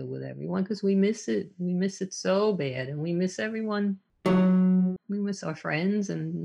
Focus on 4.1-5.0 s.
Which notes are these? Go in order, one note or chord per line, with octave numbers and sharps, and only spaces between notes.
F#3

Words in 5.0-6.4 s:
We miss our friends and